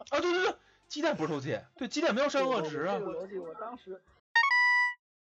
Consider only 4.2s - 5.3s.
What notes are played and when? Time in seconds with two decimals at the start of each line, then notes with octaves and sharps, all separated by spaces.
4.35 A#5
4.43 C#6
4.51 B5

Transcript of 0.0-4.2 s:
啊，对对对，鸡蛋不是偷窃，对，鸡蛋没有善恶值啊。这个逻辑我当时，